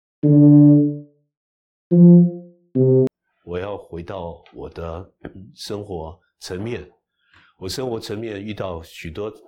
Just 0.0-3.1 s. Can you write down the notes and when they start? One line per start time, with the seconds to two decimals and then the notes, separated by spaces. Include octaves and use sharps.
0.23 D3
1.91 F3
2.75 C3